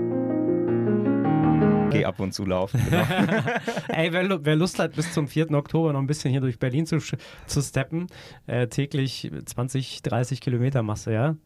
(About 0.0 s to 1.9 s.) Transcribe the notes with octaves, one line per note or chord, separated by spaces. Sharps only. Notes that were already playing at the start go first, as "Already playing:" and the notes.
Already playing: A#2 F3 D#4
C4
D#4
F3
A#2
G#3
C#4
D#3
D#2
G#3